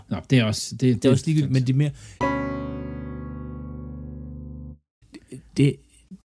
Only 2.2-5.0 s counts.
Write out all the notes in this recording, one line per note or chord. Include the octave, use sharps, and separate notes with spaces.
D2 B2 C#4 B5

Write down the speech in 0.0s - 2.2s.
Nå, det er også... Det, det, det er også ligegyldigt, men det er mere...